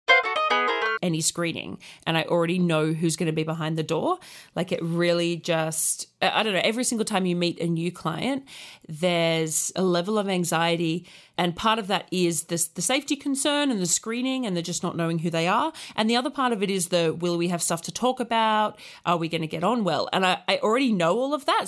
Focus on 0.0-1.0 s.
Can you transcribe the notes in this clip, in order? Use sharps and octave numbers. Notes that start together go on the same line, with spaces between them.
B4 C5 F5 F#5
F#4 A4
D#5
B3 G#4 D#5
E4 G#4 A#4 C5
A3 F6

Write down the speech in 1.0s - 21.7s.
any screening and I already know who's going to be behind the door. Like, it really just, I don't know, every single time you meet a new client, there's a level of anxiety. And part of that is this, the safety concern and the screening and the just not knowing who they are. And the other part of it is the will we have stuff to talk about? Are we going to get on well? And I, I already know all of that.